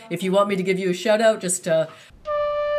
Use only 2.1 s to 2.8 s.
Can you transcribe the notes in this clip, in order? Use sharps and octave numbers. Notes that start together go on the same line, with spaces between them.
D5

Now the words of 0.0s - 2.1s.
If you want me to give you a shout out, just uh,